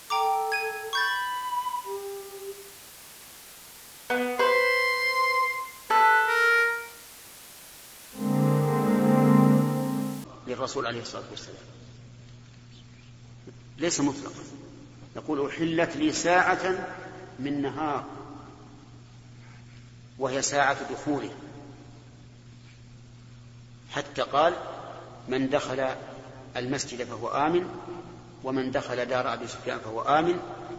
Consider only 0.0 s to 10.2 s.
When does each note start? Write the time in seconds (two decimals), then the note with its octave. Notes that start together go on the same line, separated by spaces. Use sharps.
0.10 A4 G5 A#5 D6
0.52 G#6 D#7
0.93 B5 C#6 G6 A6
1.86 G4
4.10 B3
4.39 B4 C5 C6
5.90 A4 B4 F#6
6.27 A#4
8.15 D3 G#3 A#3 C4